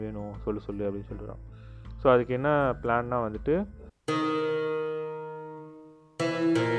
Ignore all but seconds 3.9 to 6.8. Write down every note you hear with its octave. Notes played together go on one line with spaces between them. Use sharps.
D#3
E3
A#2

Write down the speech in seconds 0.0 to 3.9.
வேணும் சொல்லு சொல்லு அப்படின்னு சொல்கிறான் ஸோ அதுக்கு என்ன பிளான்னா வந்துட்டு